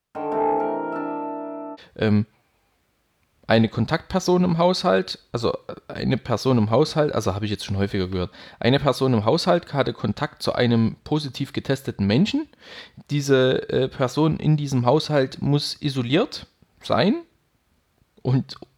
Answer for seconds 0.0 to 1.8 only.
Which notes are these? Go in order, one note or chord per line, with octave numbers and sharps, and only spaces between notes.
D3 D#3 C5
C3 E3 A3
A#4
D4 E5